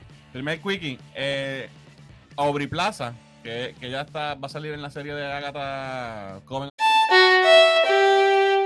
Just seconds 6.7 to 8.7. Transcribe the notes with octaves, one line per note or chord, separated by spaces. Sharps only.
A5
F#4
E5
G4